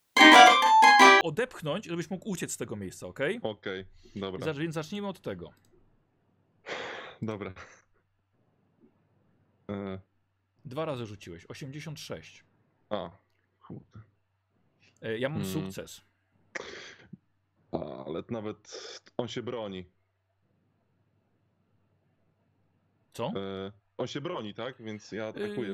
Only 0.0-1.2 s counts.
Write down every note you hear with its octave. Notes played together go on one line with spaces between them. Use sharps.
D#4 G4 C#5 C6
E4 D5 F5 F#5
C5 D6
A5
G#5 C6
E4 G4 D5 E5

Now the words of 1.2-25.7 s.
odepchnąć, żebyś mógł uciec z tego miejsca, ok? Okej, dobra, Zacz, więc zacznijmy od tego. dobra. E, Dwa razy rzuciłeś, 86. a, kurde. Yy, ja mam Mm. sukces. A, ale nawet on się broni. Co? E, on się broni, tak? Więc ja atakuję